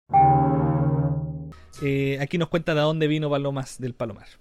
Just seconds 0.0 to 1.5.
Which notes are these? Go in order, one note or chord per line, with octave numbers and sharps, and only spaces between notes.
D#2 C#3 G5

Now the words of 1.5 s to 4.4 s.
eh, aquí nos cuenta de dónde vino Palomas del Palomar.